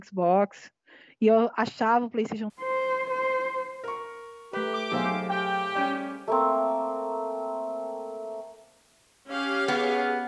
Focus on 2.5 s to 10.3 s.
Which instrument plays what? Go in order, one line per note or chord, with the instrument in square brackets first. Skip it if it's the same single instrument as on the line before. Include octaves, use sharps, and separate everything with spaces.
[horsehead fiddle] C5
C5
[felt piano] A#4 C#6
[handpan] A3 A#4 [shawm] G4 [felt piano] B4
[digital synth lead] D6
[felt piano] B1 E6 [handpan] G#4 C5 F5
[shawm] G4 [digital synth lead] G5
[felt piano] G3 C#4
[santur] A3 A#3 C4
[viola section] C#4 G4 F5
[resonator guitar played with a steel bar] B3 [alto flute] G#4